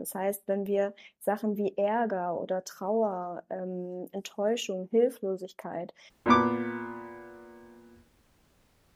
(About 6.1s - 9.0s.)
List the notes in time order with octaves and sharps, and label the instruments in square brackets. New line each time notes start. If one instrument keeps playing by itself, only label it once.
[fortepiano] A#2 B3 D6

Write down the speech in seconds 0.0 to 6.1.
Das heißt, wenn wir Sachen wie Ärger oder Trauer, ähm, Enttäuschung, Hilflosigkeit,